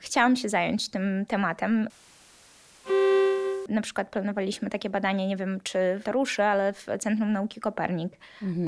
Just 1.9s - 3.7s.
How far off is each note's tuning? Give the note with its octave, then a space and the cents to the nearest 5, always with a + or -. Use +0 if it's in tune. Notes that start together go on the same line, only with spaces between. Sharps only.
G4 -20 C5 +15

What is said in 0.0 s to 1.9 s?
Chciałam się zająć tym tematem.